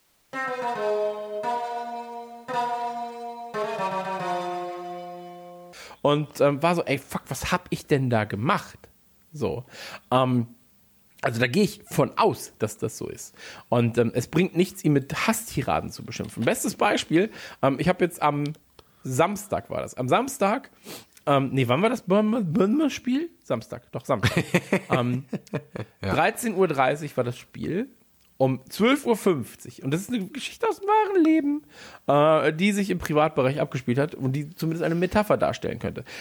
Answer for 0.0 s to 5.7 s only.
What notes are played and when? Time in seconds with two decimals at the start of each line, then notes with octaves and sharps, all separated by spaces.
0.33 C4
0.48 B3
0.62 A#3
0.75 G#3
1.43 A#3
2.48 B3
2.53 A#3
3.54 G#3
3.64 A3
3.78 F#3
3.91 F#3
4.05 F#3
4.20 F3